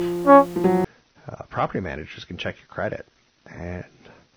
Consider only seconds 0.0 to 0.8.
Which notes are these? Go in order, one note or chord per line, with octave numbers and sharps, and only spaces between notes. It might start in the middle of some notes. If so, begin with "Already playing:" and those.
Already playing: F3
C#4
F3
F#3